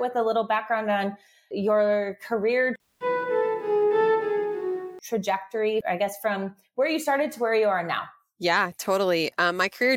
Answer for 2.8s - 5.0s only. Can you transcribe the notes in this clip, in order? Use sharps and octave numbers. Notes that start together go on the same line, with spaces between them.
B4
A4
G#4
A4
G#4
F#4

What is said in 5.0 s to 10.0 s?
trajectory, I guess, from where you started to where you are now? Yeah, totally. Um, my career